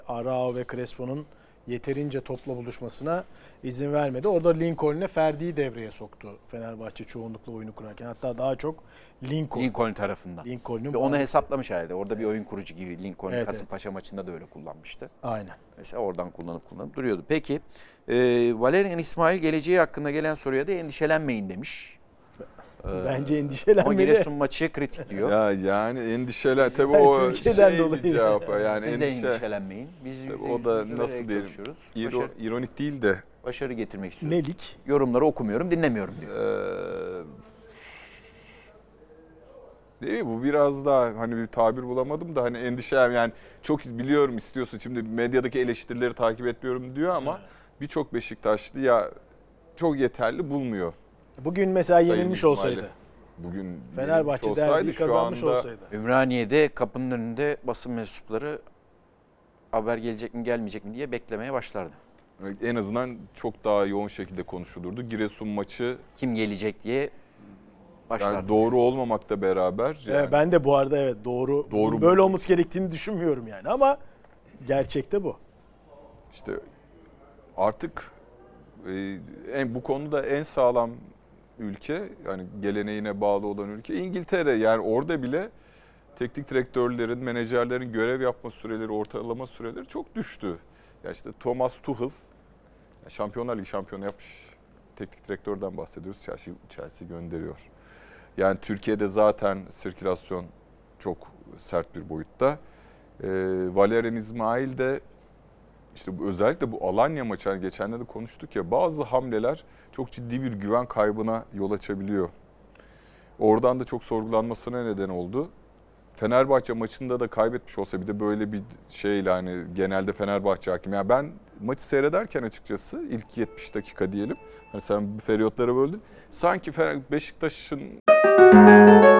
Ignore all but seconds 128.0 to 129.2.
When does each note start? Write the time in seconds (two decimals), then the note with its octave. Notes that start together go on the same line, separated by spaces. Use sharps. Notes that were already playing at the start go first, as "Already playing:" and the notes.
128.08 D#5
128.24 G4
128.38 F#4
128.52 G#2
128.67 G#4
128.87 A4
129.02 C#5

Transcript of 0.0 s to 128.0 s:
Arao ve Crespo'nun yeterince topla buluşmasına izin vermedi. Orada Lincoln'le Ferdi'yi devreye soktu Fenerbahçe çoğunlukla oyunu kurarken. Hatta daha çok Lincoln. Lincoln tarafından. Lincoln'un Ve onu hesaplamış herhalde. Orada bir oyun kurucu gibi Lincoln Evet, Kasımpaşa maçında da öyle kullanmıştı. Aynen. Mesela oradan kullanıp kullanıp duruyordu. Peki e, Valerian İsmail geleceği hakkında gelen soruya da endişelenmeyin demiş. Ee, Bence Ama endişelenmeli. Giresun maçı kritik diyor. Ya yani endişeler tabii Yani o Türkiye'den şey dolayı. bir cevap yani Siz de endişe. endişelenmeyin. Biz Tabii o da nasıl diyelim. İro- Başarı, ironik değil de başarı getirmek istiyoruz. Nelik? Yorumları okumuyorum, dinlemiyorum diyor. Eee Değil mi? Bu biraz daha hani bir tabir bulamadım da hani endişe yani çok biliyorum istiyorsun şimdi medyadaki eleştirileri takip etmiyorum diyor ama birçok Beşiktaşlı ya çok yeterli bulmuyor. Bugün mesela yenilmiş olsaydı. Bugün Fenerbahçe derbiyi şu kazanmış anda olsaydı. Ümraniye'de kapının önünde basın mensupları haber gelecek mi gelmeyecek mi diye beklemeye başlardı. en azından çok daha yoğun şekilde konuşulurdu. Giresun maçı Kim gelecek diye başlardı. yani doğru olmamakla beraber yani Evet, ben de bu arada evet doğru, Doğru böyle bu. olması gerektiğini düşünmüyorum yani ama gerçekte bu. İşte artık e, en bu konuda en sağlam ülke yani geleneğine bağlı olan ülke İngiltere. Yani orada bile teknik direktörlerin, menajerlerin görev yapma süreleri, ortalama süreleri çok düştü. Ya işte Thomas Tuchel Şampiyonlar Ligi şampiyonu yapmış teknik direktörden bahsediyoruz. Chelsea, Chelsea gönderiyor. Yani Türkiye'de zaten sirkülasyon çok sert bir boyutta. Ee, Valerian İsmail de işte bu, özellikle bu Alanya maçı hani geçenlerde de konuştuk ya bazı hamleler çok ciddi bir güven kaybına yol açabiliyor. Oradan da çok sorgulanmasına neden oldu. Fenerbahçe maçında da kaybetmiş olsa bir de böyle bir şeyle hani genelde Fenerbahçe hakim. Yani ben maçı seyrederken açıkçası ilk 70 dakika diyelim. Hani sen periyotlara böldün. Sanki Beşiktaş'ın